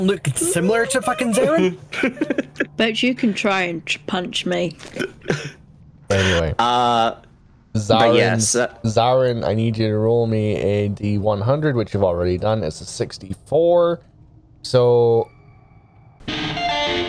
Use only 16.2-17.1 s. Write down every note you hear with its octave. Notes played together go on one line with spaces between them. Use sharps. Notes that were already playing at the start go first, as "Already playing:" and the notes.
D3 D#4
F5
D5 A5
F4 A4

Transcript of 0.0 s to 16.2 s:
look similar to fucking Zarin? But you can try and punch me. Anyway, Uh, Zarin, yes, uh, Zarin, I need you to roll me a D100, which you've already done. It's a 64. So.